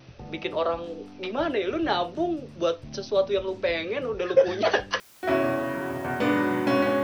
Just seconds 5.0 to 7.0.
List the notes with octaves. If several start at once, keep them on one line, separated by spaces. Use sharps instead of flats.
F#4
E2 C#4 E4
E2
C#3
F#3
E2
E2
G#2 B3 D4
F#3
F#3
G#2 C#4
C#4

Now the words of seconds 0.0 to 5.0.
bikin orang gimana ya lu nabung buat sesuatu yang lu pengen udah lu punya.